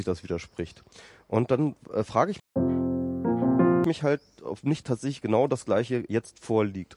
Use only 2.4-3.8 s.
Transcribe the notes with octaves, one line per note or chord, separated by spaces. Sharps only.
F2 C3 F3 C4
A#2 F3 A#3
C3 C4
F3 F4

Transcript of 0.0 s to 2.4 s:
sich das widerspricht. Und dann äh, frage ich